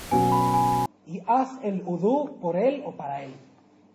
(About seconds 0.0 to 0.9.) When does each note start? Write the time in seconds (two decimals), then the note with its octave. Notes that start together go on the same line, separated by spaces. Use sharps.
0.11 B2 F#3 C#4 F#4 G#5
0.32 B5
0.54 G#5